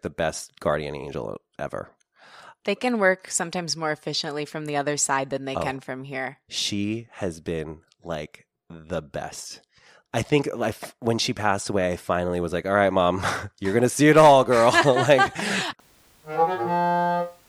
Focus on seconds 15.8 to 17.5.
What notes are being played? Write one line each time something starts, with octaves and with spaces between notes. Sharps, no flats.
D#3
E3
F#3
A#2
F3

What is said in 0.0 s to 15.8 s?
the best guardian angel ever. They can work sometimes more efficiently from the other side than they Oh. can from here. She has been like the best. I think like when she passed away, I finally was like, "All right, mom, you're gonna see it all, girl." like,